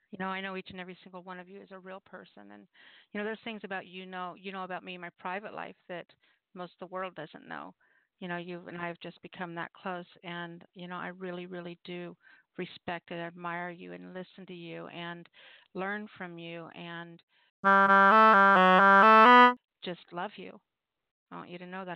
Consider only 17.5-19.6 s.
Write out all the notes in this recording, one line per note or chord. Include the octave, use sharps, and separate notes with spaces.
G3
G3
A3
G3
F#3
G3
A3
B3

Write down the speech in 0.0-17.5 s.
You know, I know each and every single one of you is a real person, and you know, there's things about you know you know about me in my private life that most of the world doesn't know. You know, you and I have just become that close, and you know, I really, really do respect and admire you, and listen to you, and learn from you, and